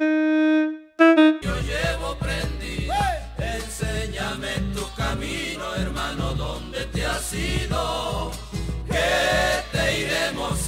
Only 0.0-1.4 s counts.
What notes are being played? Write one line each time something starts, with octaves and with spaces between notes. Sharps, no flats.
D#4
E4
D#4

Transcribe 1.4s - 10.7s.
yo llevo prendida. Enséñame tu camino, hermano, ¿dónde te has ido? Que te iremos